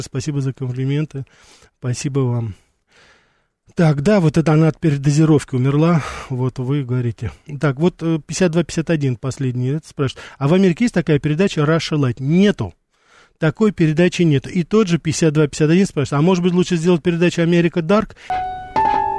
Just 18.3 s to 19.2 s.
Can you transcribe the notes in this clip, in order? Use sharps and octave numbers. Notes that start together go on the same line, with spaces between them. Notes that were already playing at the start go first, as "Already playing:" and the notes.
Already playing: F#5
A5
G#5
A5